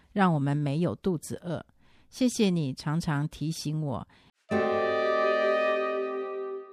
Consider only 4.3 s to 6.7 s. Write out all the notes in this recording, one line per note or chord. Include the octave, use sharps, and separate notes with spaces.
A3 C4 F#4 G4 D5 D#5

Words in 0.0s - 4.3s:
让我们没有肚子饿。谢谢你常常提醒我